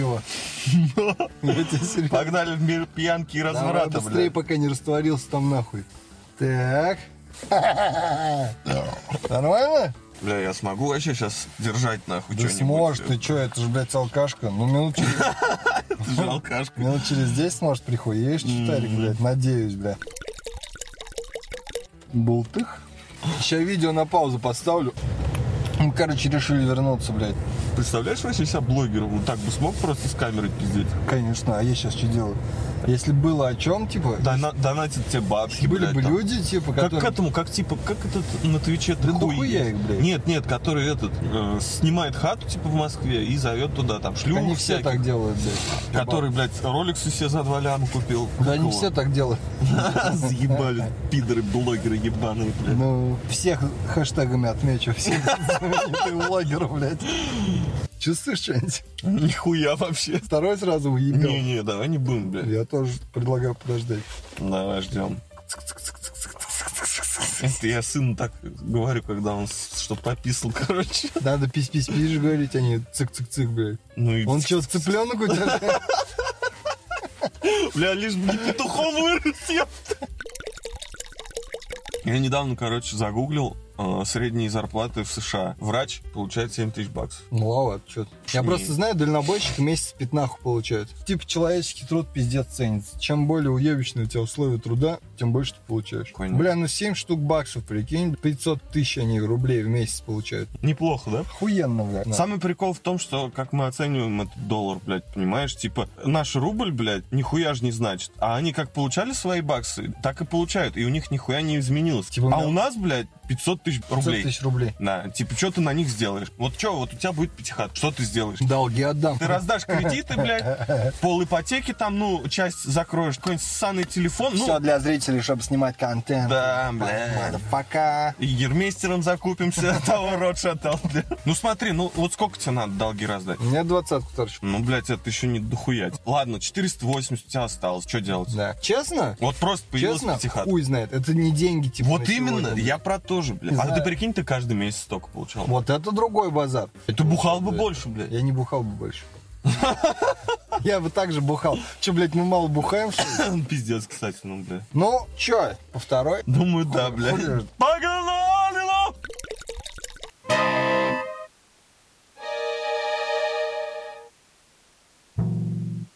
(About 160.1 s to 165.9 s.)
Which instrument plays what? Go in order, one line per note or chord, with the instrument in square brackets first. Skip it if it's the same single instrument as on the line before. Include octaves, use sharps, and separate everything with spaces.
[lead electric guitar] C2 [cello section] C5 [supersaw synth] D#5 [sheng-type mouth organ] A5 B5
[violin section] A#4 D5 D#5 G#5
[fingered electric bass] A#2 E3 F#3